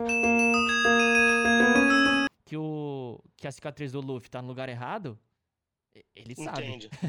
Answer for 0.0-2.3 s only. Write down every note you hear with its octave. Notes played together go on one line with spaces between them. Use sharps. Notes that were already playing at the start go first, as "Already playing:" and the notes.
Already playing: A#3
E7
A#3 E7
E7
D#6
G#6
A#3 G#6
D#7
D#7
D#7
A#3 G#6
B3 G#6
C#4 D#7
E6
C#4 D#7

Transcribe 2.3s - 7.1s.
que, o, que a cicatriz do Luffy tá no lugar errado, ele sabe, Entende?